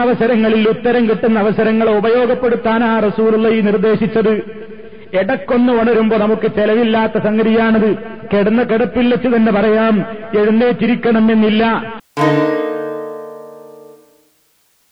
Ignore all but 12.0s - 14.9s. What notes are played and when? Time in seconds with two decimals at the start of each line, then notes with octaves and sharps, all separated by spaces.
12.17 D3 A#3 D#4